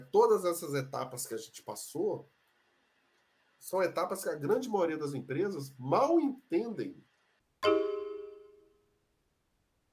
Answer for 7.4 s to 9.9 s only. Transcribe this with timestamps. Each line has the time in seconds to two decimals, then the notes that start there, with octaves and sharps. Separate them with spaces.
7.63 E4 G4 G#4 D#5 C6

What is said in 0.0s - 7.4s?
Todas essas etapas que a gente passou são etapas que a grande maioria das empresas mal entendem